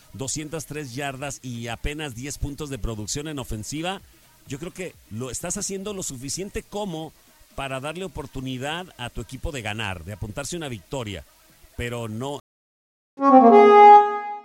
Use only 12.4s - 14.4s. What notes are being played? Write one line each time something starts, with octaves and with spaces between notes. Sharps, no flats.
C#4
C4
A#3
G#4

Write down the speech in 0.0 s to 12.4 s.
203 yardas y apenas 10 puntos de producción en ofensiva, yo creo que lo estás haciendo lo suficiente como para darle oportunidad a tu equipo de ganar, de apuntarse una victoria. Pero no,